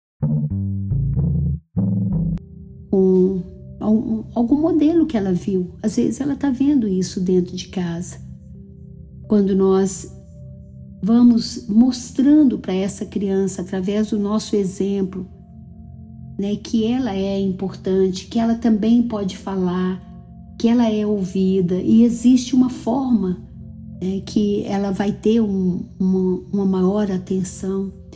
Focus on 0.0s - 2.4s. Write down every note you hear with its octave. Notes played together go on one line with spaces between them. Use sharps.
D3 D#3 A3 A#3
G2
A1 C#3
D#2 C#3 E3 F3
A2 F3 G3 C#4
G1 G2 E3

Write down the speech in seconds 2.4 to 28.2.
com algum, algum modelo que ela viu. Às vezes ela está vendo isso dentro de casa. Quando nós vamos mostrando para essa criança, através do nosso exemplo, né, que ela é importante, que ela também pode falar, que ela é ouvida e existe uma forma né, que ela vai ter um, uma, uma maior atenção.